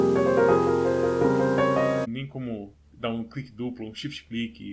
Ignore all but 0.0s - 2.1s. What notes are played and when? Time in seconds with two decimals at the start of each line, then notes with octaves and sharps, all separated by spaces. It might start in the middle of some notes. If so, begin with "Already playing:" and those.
Already playing: F2 C3 G3 A#3 G4 G#4
0.16 C#5
0.26 C5
0.37 A#4
0.48 F2 C3 F3 G#4
0.67 A#4
0.85 C5
1.03 A#4
1.21 C#3 G3 C4 A#4
1.39 C5
1.58 C#5
1.76 D#5